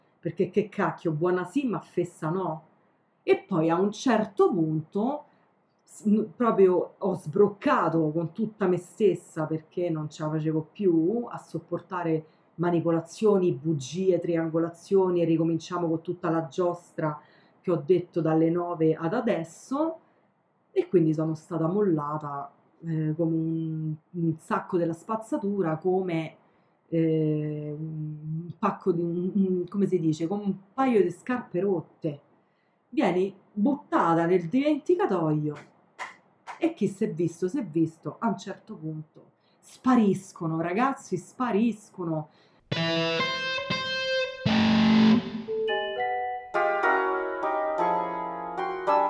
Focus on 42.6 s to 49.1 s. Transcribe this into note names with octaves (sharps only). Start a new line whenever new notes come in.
B4 E5
C5
C5
A3 G4
A4
G4 D#5 G#5 A6 D#7 F#7
B4 F#5 B6
G#3 F4 G4
C#4 E4 F#4 A#4
D#4 G4
F3 E4 G#4 C#6
F#4 G5 C6
G3 D4 G#5 E6